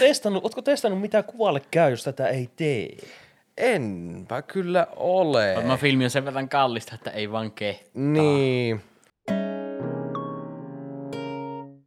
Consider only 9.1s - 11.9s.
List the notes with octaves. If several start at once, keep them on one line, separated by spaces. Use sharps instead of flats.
G3 C#4 D#4 G#4 E5
C3 E3 A#3
C#6
C#3
A#4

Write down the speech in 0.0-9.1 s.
testannut, ootko testannut mitä kuvalle käy, jos tätä ei tee? Enpä kyllä ole. Mä filmi on sen verran kallista, että ei vaan kehtaa. Niin.